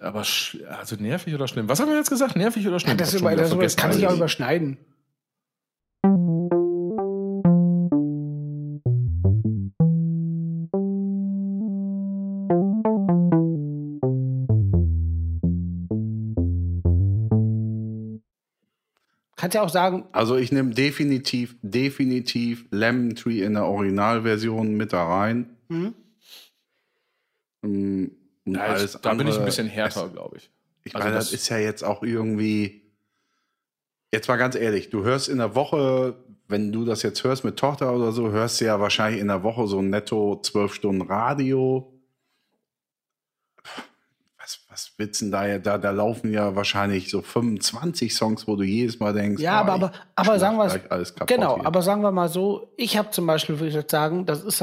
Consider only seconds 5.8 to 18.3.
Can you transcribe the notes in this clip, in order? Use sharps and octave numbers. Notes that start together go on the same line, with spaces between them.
G3
F3
E3
F3
F3
A3
G3
F3
D3
B2
E2
F2
G2
A2
A2
G2
E3
G3
A3
G3
F3
G3
A3
A3
G3
F3
E3
D3
C3
A2
G2
F2
E2
F2
A2
F2
F2
G2
A2
A2